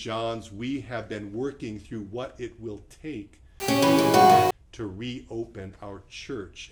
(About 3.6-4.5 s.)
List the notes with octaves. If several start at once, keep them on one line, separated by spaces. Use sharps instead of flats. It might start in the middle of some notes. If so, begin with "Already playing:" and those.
Already playing: G4
C#4
E3
G#3
G2 F#4
D#3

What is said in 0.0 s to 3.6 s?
John's, we have been working through what it will take